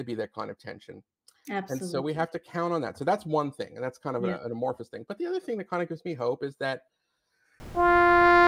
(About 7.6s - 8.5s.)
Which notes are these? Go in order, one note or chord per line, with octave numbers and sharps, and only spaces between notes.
F4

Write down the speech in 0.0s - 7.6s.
be that kind of tension. Absolutely. and so we have to count on that. So that's one thing and that's kind of Yeah. a- an amorphous thing. But the other thing that kind of gives me hope is that